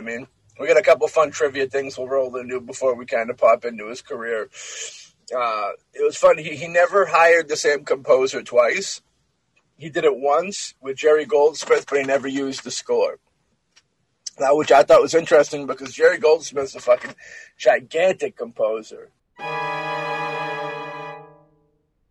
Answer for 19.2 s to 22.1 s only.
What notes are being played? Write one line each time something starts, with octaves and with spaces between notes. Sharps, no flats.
D3 D#3 D5 G#5 B5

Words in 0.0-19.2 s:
mean we got a couple fun trivia things we'll roll into before we kind of pop into his career. Uh, it was fun. He, he never hired the same composer twice. He did it once with Jerry Goldsmith, but he never used the score. Now, which I thought was interesting because Jerry Goldsmith's a fucking gigantic composer.